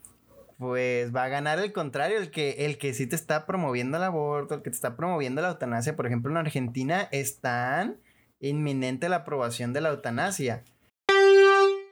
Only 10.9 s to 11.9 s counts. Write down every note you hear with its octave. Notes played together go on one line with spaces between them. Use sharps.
G4